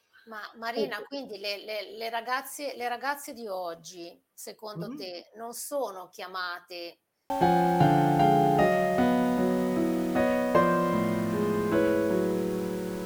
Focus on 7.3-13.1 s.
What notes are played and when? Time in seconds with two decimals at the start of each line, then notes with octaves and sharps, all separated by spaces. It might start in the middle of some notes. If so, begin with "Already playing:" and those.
Already playing: C#4 G5 A5
7.41 F3 F#5 G#5
7.80 D3 F5 G5
8.19 G#3 F5 G5
8.58 F#3 D#5 F5
8.98 B3
9.37 F#3
9.76 E4
10.15 B3 C#5 D#5
10.55 F3 C5 D5
10.93 A2
11.33 G#3
11.71 E4 B4 C#5
12.10 F#3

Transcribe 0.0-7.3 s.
Ma Marina, oh. quindi le, le, le, ragazze, le, ragazze, di oggi, secondo mm-hmm. te, non sono chiamate